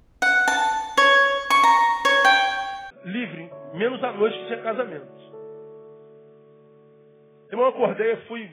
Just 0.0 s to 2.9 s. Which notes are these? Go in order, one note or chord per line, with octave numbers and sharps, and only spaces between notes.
F#5
A5
C#5
C#6
A#5
C#5
G5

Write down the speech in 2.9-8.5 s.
livre. Menos a noite que tinha casamento. Irmão, eu acordei, eu fui,